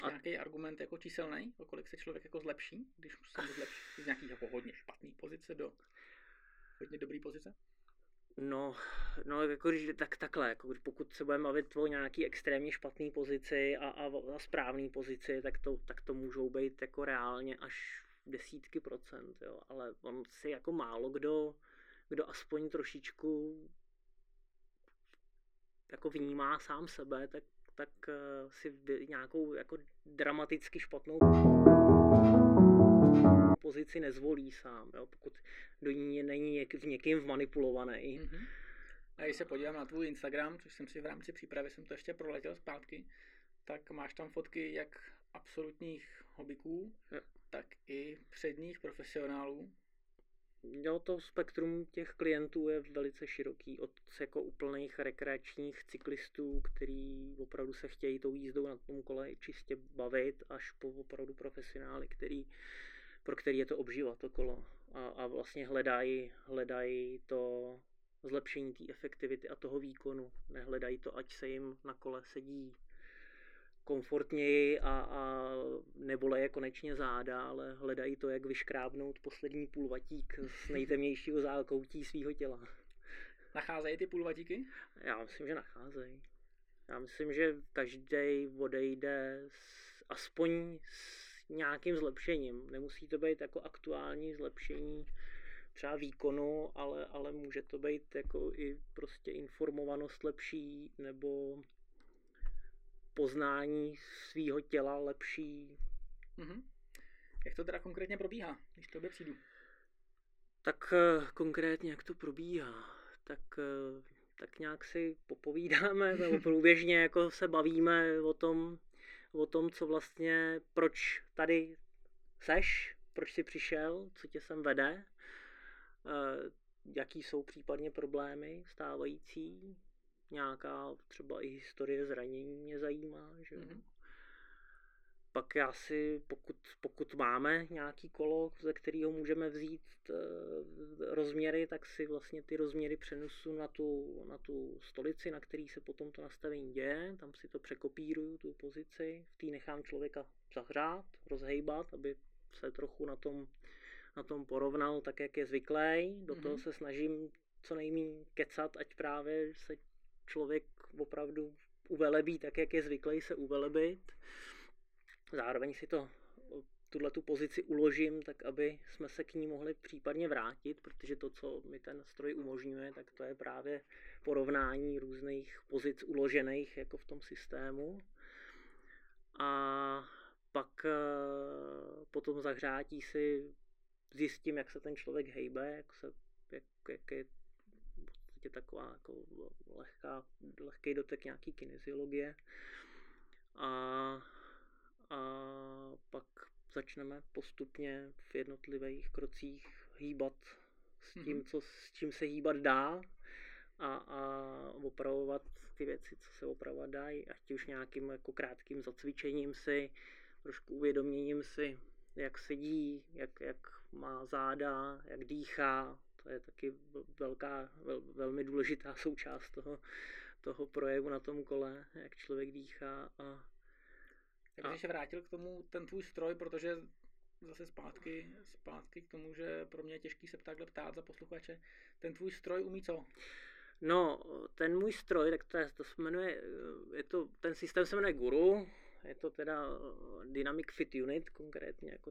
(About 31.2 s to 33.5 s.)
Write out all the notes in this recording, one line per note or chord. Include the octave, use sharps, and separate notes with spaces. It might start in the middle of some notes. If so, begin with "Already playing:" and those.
E2
E1
E3
E2
A2
B3
F#3
A2
D3
F#2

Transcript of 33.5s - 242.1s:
pozici nezvolí sám, jo, pokud do ní není něk, v někým vmanipulovaný. Mm-hmm. A když se podívám na tvůj Instagram, což jsem si v rámci přípravy jsem to ještě proletěl zpátky, tak máš tam fotky jak absolutních hobiků, tak i předních profesionálů. Jo, to spektrum těch klientů je velice široký, od jako úplných rekreačních cyklistů, který opravdu se chtějí tou jízdou na tom kole čistě bavit, až po opravdu profesionály, který, pro který je to obživa, to kolo. A, a vlastně hledají, hledají to zlepšení té efektivity a toho výkonu. Nehledají to, ať se jim na kole sedí komfortněji a, a neboleje konečně záda, ale hledají to, jak vyškrábnout poslední půlvatík z nejtemnějšího zákoutí svého těla. Nacházejí ty půlvatíky? Já myslím, že nacházejí. Já myslím, že každý odejde s, aspoň s nějakým zlepšením. Nemusí to být jako aktuální zlepšení třeba výkonu, ale, ale může to být jako i prostě informovanost lepší nebo poznání svého těla lepší. Mm-hmm. Jak to teda konkrétně probíhá, když to přijdu? Tak uh, konkrétně, jak to probíhá? Tak, uh, tak nějak si popovídáme, nebo průběžně jako se bavíme o tom, o tom, co vlastně, proč tady seš, proč jsi přišel, co tě sem vede, uh, jaký jsou případně problémy stávající, nějaká třeba i historie zranění mě zajímá, že mm-hmm. Pak já si, pokud, pokud máme nějaký kolo, ze kterého můžeme vzít e, rozměry, tak si vlastně ty rozměry přenesu na tu, na tu stolici, na který se potom to nastavení děje. Tam si to překopíruju, tu pozici. V té nechám člověka zahřát, rozhejbat, aby se trochu na tom, na tom porovnal tak, jak je zvyklý. Do mm-hmm. toho se snažím co nejméně kecat, ať právě se člověk opravdu uvelebí tak, jak je zvyklý se uvelebit. Zároveň si to tuhle tu pozici uložím, tak aby jsme se k ní mohli případně vrátit, protože to, co mi ten stroj umožňuje, tak to je právě porovnání různých pozic uložených jako v tom systému. A pak eh, potom zahřátí si zjistím, jak se ten člověk hejbe, jak, se, jak, jak je je taková jako lehká, lehký dotek nějaký kineziologie. A, a pak začneme postupně v jednotlivých krocích hýbat s tím, mm-hmm. co, s čím se hýbat dá a, a opravovat ty věci, co se opravovat dají, ať už nějakým jako krátkým zacvičením si, trošku uvědoměním si, jak sedí, jak, jak má záda, jak dýchá, to je taky velká, vel, velmi důležitá součást toho, toho projevu na tom kole, jak člověk dýchá. A, a... se vrátil k tomu ten tvůj stroj, protože zase zpátky, zpátky k tomu, že pro mě je těžký se takhle ptát za posluchače. Ten tvůj stroj umí co? No, ten můj stroj, tak to, je, to se jmenuje, je to, ten systém se jmenuje Guru, je to teda Dynamic Fit Unit, konkrétně jako